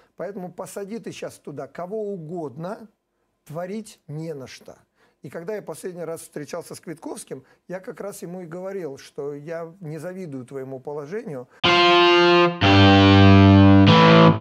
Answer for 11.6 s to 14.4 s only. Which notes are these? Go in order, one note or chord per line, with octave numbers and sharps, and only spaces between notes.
F3 F4
G2 G4
A2 E3